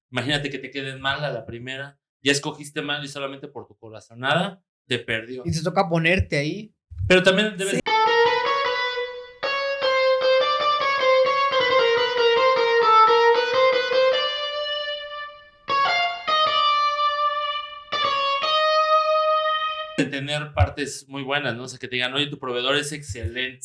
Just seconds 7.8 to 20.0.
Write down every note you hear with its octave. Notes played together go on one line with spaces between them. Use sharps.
A4
A#4
B4
C#5
B4
C#5
C5
C5
D5
D5
C#5
C5
C#5
C5
B4
C5
A#4
B4
A#4
C5
A#4
A4
A#4
B4
C5
B4
C5
D5
C#5
F#5
F5
D#5
D5
D5
C#5
D#5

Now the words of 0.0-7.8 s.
Imagínate que te queden mal a la primera, ya escogiste mal y solamente por tu corazonada te perdió. Y te toca ponerte ahí. Pero también debes Sí.